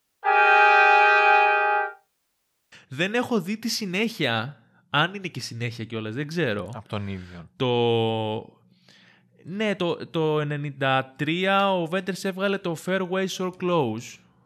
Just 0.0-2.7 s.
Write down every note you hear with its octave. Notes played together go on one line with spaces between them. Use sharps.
G4 G#4 A#4 D#5 G5 G#5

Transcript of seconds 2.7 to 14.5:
Δεν έχω δει τη συνέχεια. Αν είναι και συνέχεια κιόλας, δεν ξέρω. Από τον ίδιο. Το, ναι, το, το 93 ο Βέντερς έβγαλε το Fairway or Close.